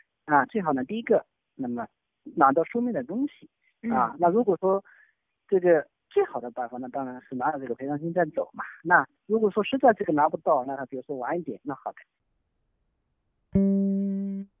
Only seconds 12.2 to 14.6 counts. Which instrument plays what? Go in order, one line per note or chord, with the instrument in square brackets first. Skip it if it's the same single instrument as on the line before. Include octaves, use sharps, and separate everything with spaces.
[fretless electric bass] G3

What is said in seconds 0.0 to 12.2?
啊，最好呢第一个，那么拿到书面的东西。啊，那如果说这个最好的办法，那当然是拿着这个赔偿金再走嘛。那如果说实在这个拿不到，那他比如说晚一点，那好的，